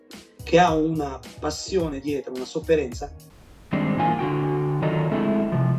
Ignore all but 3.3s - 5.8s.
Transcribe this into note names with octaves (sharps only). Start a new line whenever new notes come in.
D#3 G3 G#3 C4 D4
A#2 E3 A#3 F4 G#5
D3 F#4 G5
D#3 F#3 D4 D#4 F4 A4
G#3 A3 C4 E4 G#4 A4
C3 F3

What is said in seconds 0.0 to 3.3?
che ha una passione dietro, una sofferenza